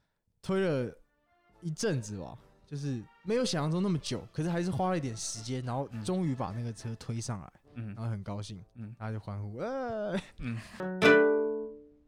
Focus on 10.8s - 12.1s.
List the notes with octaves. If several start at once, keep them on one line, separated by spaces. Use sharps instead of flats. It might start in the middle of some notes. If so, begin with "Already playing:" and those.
Already playing: F#3
A3 D4 G4 B4